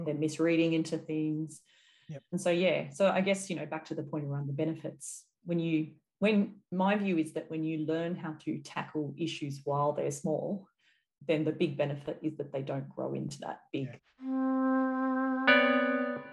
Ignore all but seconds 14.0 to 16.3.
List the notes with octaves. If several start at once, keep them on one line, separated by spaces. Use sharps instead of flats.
C4
B3 C#5 D5